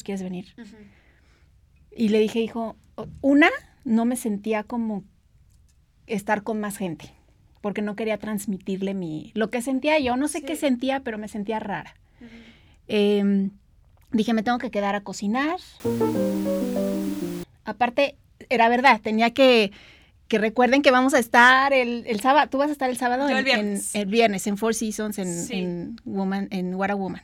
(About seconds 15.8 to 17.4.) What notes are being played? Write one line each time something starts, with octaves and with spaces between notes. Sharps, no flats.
A#2 A#4
D#4 A4
G3 C5
D#4
G3 C#5
B3
G3 D5
D#4
D4
F3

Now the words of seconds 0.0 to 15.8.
¿quieres venir? Y le dije, hijo, una, no me sentía como estar con más gente, porque no quería transmitirle mi, lo que sentía yo, no sé qué sentía, pero me sentía rara. Em, dije, me tengo que quedar a cocinar.